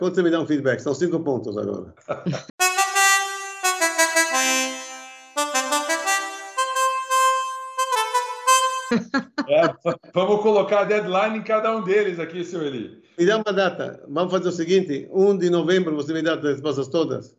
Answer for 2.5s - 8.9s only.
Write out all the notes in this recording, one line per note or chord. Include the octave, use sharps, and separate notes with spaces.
F#4
G4
G4
F#4
E4
E4
E4
C4
D4
C4
D4
E4
G4
C5
C5
C5
C5
B4
A4
B4
C5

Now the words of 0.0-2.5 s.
Quando você me dá um feedback? São cinco pontos agora.